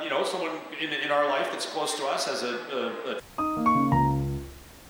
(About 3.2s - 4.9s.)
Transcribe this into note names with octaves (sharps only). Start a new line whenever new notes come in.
D#4 D#6
A#3
C#6
C#3
C#2 A#5